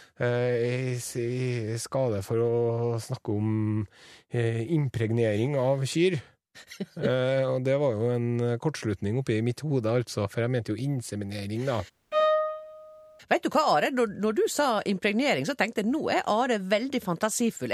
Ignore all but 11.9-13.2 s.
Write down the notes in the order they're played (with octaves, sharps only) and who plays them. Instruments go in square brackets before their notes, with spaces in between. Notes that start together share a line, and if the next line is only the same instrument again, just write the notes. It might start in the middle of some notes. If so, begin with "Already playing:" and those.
[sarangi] D#5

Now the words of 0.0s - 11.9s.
eh, i, skade for å snakke om eh, impregnering av kyr. Eh, og det var jo en kortslutning oppi mitt hode, altså, for jeg mente jo inseminering, da.